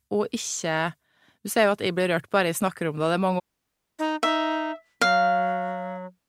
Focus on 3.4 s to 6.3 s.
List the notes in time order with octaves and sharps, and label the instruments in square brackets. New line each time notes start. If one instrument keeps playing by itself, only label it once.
[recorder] D#4
[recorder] D#4 [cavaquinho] E5
[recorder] F#3 [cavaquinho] F5